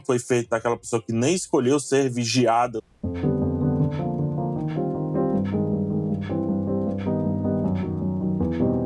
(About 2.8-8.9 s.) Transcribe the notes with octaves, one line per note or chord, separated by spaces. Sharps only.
F2
D3 G3 B3
F2
D3 G3 B3
D3
F3 A#3
D3
F3 A#3
D#3
G3 C4 F4
D#3
G3 C4 F4
G2
D#3 G#3
G2
D#3 G#3
G2
E3 G3 C4
G2
E3 G3 C4
G2
D#3 G3 B3 D#4
G2
D#3 G3 B3 D#4
F#2
D#3 F#3
F#2
D#3 F#3
E2
B2 G3 C4 D#4